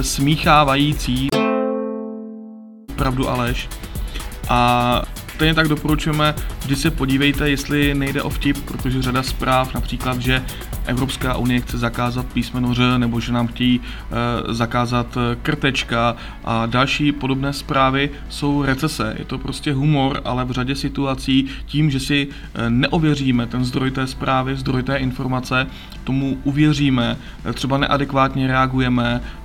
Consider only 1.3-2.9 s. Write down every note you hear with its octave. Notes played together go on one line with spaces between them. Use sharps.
A3 C4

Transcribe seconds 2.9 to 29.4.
pravdu a lež. A Stejně tak doporučujeme, vždy se podívejte, jestli nejde o vtip, protože řada zpráv, například, že Evropská unie chce zakázat písmeno Ř, nebo že nám chtějí e, zakázat eh, krtečka a další podobné zprávy jsou recese. Je to prostě humor, ale v řadě situací tím, že si e, neověříme ten zdroj té zprávy, zdroj té informace, tomu uvěříme, třeba neadekvátně reagujeme,